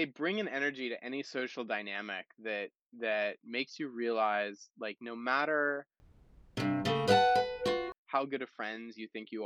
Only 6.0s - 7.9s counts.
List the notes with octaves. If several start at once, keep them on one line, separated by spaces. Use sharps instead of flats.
G2 C3
C#3 A3 A#3
B4 D#5 F5 F#5 A5
B4
F4 F#4